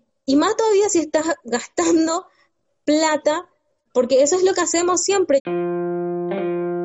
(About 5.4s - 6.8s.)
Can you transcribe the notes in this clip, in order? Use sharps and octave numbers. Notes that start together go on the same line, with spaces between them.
F3
G3
F3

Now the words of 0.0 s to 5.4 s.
y más todavía si estás gastando plata, porque eso es lo que hacemos siempre.